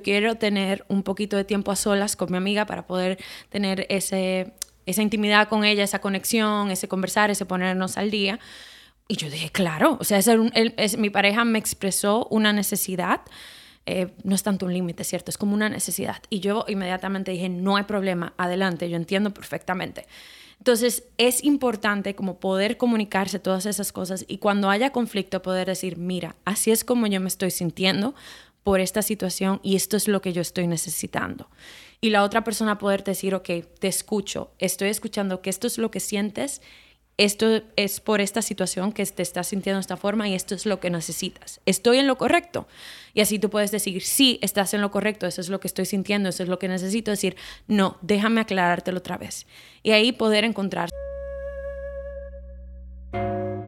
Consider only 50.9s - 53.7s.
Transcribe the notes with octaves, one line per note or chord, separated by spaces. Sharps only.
B1 C#5
G#2 F#4 C#5 F5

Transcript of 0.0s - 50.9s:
quiero tener un poquito de tiempo a solas con mi amiga para poder tener ese, esa intimidad con ella, esa conexión, ese conversar, ese ponernos al día. Y yo dije, claro, o sea, es, mi pareja me expresó una necesidad. Eh, no es tanto un límite, ¿cierto? Es como una necesidad. Y yo inmediatamente dije, no hay problema, adelante, yo entiendo perfectamente. Entonces es importante como poder comunicarse todas esas cosas y cuando haya conflicto poder decir, mira, así es como yo me estoy sintiendo por esta situación y esto es lo que yo estoy necesitando. Y la otra persona poder decir, ok, te escucho, estoy escuchando que esto es lo que sientes esto es por esta situación que te estás sintiendo de esta forma y esto es lo que necesitas. ¿Estoy en lo correcto? Y así tú puedes decir, sí, estás en lo correcto, eso es lo que estoy sintiendo, eso es lo que necesito. Decir, no, déjame aclarártelo otra vez. Y ahí poder encontrar